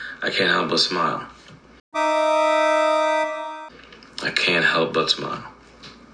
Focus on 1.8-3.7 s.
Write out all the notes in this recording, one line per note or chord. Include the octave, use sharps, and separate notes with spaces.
D#4 E5 D6 D#6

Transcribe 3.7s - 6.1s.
I can't help but smile.